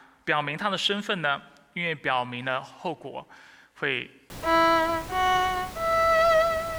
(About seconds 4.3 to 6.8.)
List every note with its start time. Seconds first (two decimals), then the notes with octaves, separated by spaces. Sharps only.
4.45 E4
5.12 F#4
5.79 E5